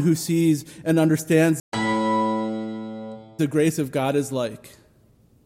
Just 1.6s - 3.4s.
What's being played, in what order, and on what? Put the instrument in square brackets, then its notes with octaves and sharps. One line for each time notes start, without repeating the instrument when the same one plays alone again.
[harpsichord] A2 [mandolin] B5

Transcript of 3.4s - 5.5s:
the grace of God is like.